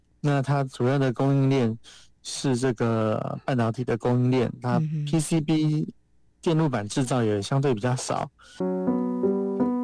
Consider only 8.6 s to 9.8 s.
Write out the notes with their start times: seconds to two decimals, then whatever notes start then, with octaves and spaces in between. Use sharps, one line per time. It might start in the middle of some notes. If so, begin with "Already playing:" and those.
Already playing: F#3 C#4
8.87 B3
9.23 G3
9.60 B3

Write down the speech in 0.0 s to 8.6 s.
那它主要的供应链。是这个半导体的供应链，它 PCB 电路板制造也相对比较少，